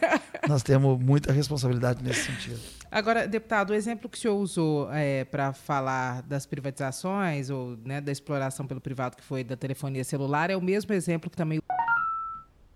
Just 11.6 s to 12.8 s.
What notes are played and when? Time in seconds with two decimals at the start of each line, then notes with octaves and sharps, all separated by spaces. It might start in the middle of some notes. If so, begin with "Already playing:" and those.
11.70 F#5
11.79 A#5
11.88 F6
11.97 E6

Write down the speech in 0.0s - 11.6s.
Nós temos muita responsabilidade nesse sentido. Agora, deputado, o exemplo que o senhor usou é, para falar das privatizações ou né, da exploração pelo privado, que foi da telefonia celular, é o mesmo exemplo que também